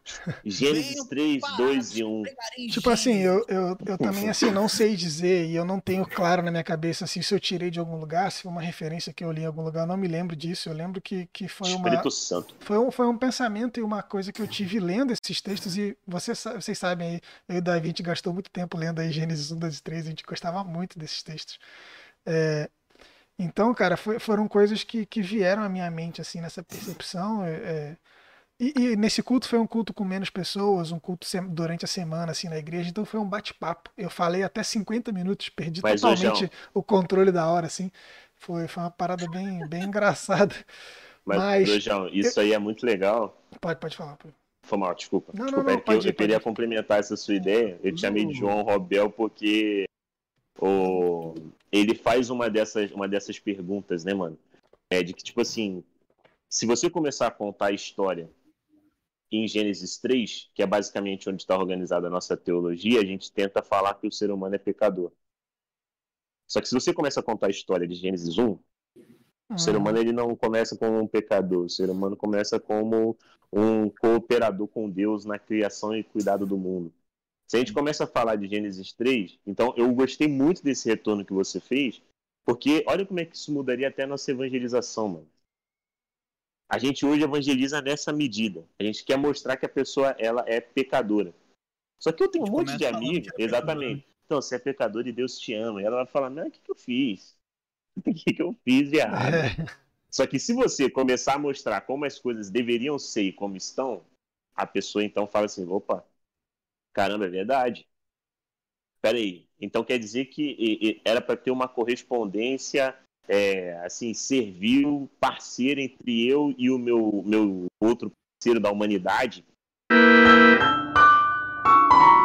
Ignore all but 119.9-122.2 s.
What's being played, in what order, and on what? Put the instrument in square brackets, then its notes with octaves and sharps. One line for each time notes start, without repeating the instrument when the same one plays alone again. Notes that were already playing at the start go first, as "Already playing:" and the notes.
Already playing: [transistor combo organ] A#3 E4 G4 B4 [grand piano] F#6
[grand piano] E6 G6
E6 G6
D6 F#6
C#6 E6
B5
A#5 C#6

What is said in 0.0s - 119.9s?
Gênesis 3, 2 e 1. Tipo assim, eu, eu, eu também assim não sei dizer e eu não tenho claro na minha cabeça assim, se eu tirei de algum lugar, se foi uma referência que eu li em algum lugar, eu não me lembro disso. Eu lembro que, que foi uma. Espírito Santo. Foi um, foi um pensamento e uma coisa que eu tive lendo esses textos e vocês, vocês sabem aí, eu e o Davi a gente gastou muito tempo lendo aí Gênesis 1, 2 e 3, a gente gostava muito desses textos. É, então, cara, foi, foram coisas que, que vieram à minha mente, assim, nessa percepção. É, é, e, e, nesse culto foi um culto com menos pessoas, um culto durante a semana, assim, na igreja, então foi um bate-papo. Eu falei até 50 minutos, perdi Mas, totalmente o controle da hora, assim. Foi, foi uma parada bem, bem engraçada. Mas, Mas João, isso eu... aí é muito legal. Pode, pode falar. Pode. Foi mal, desculpa. Não, desculpa, não, não, é eu, ir, eu queria complementar essa sua ideia. Eu te chamei de João Robel porque o, ele faz uma dessas, uma dessas perguntas, né, mano? É de que, tipo assim, se você começar a contar a história em Gênesis 3, que é basicamente onde está organizada a nossa teologia, a gente tenta falar que o ser humano é pecador. Só que se você começa a contar a história de Gênesis 1, o ser hum. humano ele não começa como um pecador, o ser humano começa como um cooperador com Deus na criação e cuidado do mundo. Se a gente começa a falar de Gênesis 3, então eu gostei muito desse retorno que você fez, porque olha como é que isso mudaria até a nossa evangelização, mano. A gente hoje evangeliza nessa medida. A gente quer mostrar que a pessoa ela é pecadora. Só que eu tenho um monte de amigos, é exatamente. Então, você é pecador e Deus te ama. E ela vai falar: Não, o que, que eu fiz? o que, que eu fiz de errado. É. Só que se você começar a mostrar como as coisas deveriam ser e como estão, a pessoa então fala assim: opa, caramba, é verdade. Peraí, então quer dizer que era para ter uma correspondência é, assim, servil, parceiro entre eu e o meu, meu outro parceiro da humanidade.